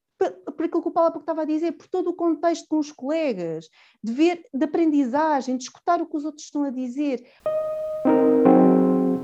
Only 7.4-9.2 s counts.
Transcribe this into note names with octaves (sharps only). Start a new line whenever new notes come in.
D#5
C4 D#4 A#4
F#3 C4 F#4 G#4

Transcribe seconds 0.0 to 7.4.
por aquilo que o Paulo estava a dizer, por todo o contexto com os colegas, de ver, de aprendizagem, de escutar o que os outros estão a dizer.